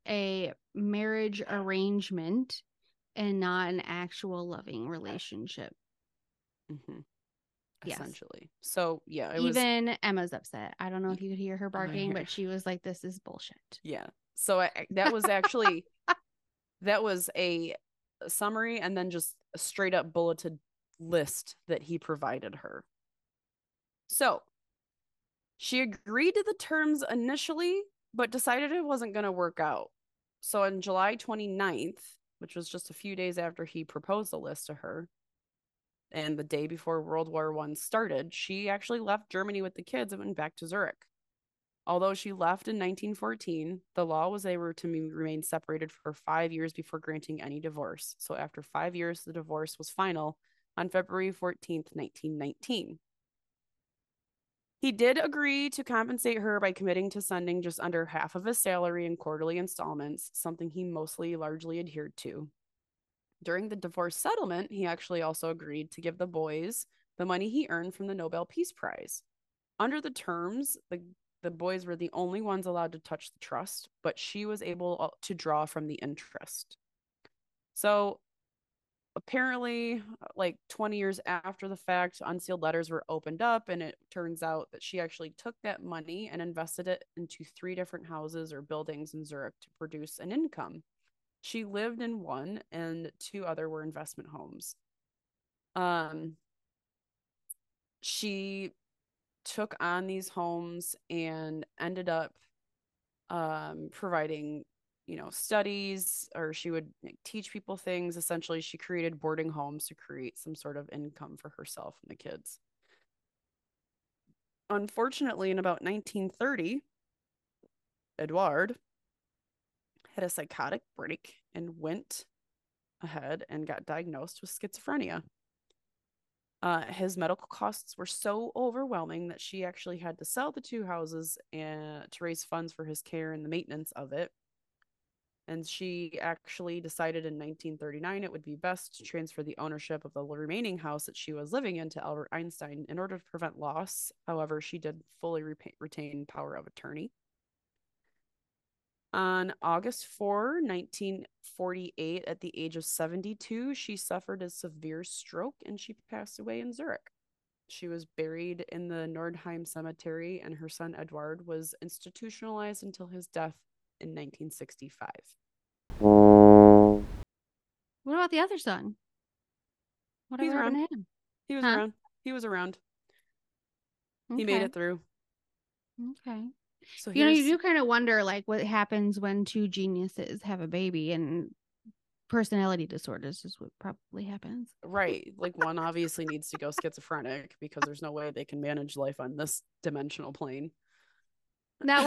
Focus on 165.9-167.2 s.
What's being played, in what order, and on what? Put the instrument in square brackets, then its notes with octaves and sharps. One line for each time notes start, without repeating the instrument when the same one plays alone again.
[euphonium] G#2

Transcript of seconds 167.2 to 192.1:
What about the other son? What He's around. him? He was huh? around. He was around. Okay. He made it through. Okay. So you know, you do kind of wonder like what happens when two geniuses have a baby and personality disorders is what probably happens. Right. Like one obviously needs to go schizophrenic because there's no way they can manage life on this dimensional plane. Not